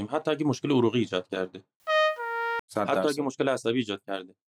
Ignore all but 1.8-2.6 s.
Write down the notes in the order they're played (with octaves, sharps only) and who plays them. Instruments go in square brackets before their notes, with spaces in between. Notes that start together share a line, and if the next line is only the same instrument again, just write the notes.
[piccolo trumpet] D#5
A#4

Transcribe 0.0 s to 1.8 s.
حتی اگه مشکل عروقی ایجاد کرده